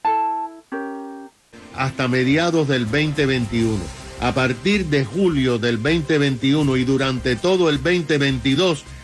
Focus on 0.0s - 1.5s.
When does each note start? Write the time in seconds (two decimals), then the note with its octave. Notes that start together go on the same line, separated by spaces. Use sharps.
0.05 E4 A4 A5
0.72 C#4 G4 A#4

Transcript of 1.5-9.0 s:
hasta mediados del 2021. A partir de julio del 2021 y durante todo el 2022,